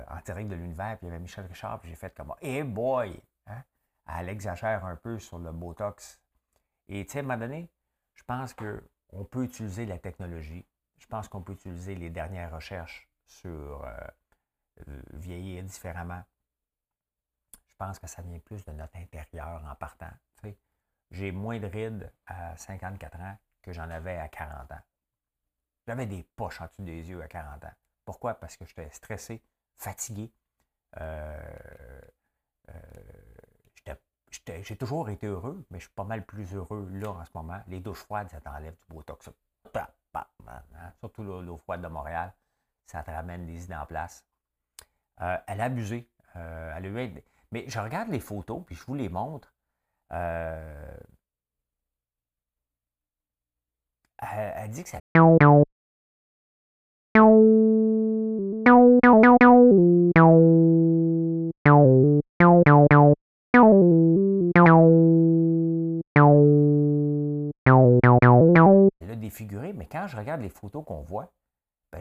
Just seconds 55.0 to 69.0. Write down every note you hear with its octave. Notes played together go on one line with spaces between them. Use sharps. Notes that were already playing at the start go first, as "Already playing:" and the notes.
E3
D3
A3
G3
A3
B3
B3
A3
B3
B3
G3
F3
E3
D3
C3
D3
F3
D3
D3
B3
A3
G3
F3
E3
G3
F3
F3
E3
D3
C3
B2
B2
B2
E3
F3
E3
G3